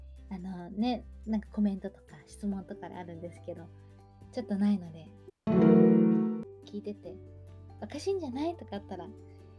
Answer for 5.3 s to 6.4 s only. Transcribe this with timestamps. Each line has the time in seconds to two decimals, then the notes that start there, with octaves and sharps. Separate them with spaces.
5.47 A3
5.52 F#3
5.57 E3
5.61 A#4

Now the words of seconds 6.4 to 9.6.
聞いてておかしいんじゃないとかあったら